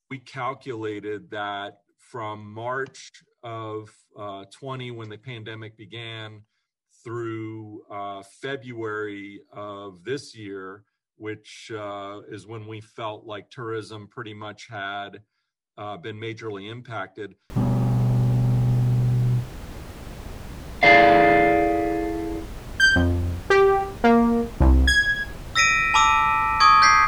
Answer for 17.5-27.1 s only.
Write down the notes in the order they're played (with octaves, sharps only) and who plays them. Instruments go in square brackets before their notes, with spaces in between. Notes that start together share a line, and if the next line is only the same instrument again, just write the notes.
[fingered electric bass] B2 G3 A3 B3
[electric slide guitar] E4 G#4 A4 D5 F5
[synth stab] G6
F2
G4
A#3
C2
G#6
[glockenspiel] E6 A#6 B6 D7 D#7
A5 B5 D6 E6 D#7
C#6 D#6 G#6 D7
G6 G#6 B6 C7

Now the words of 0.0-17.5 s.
we calculated that from march of uh, 20 when the pandemic began through uh, february of this year which uh, is when we felt like tourism pretty much had uh, been majorly impacted.